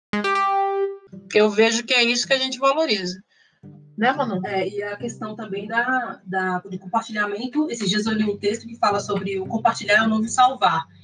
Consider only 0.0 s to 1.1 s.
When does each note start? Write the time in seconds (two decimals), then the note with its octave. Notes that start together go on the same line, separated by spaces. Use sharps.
0.13 G#3
0.24 G4
0.35 G4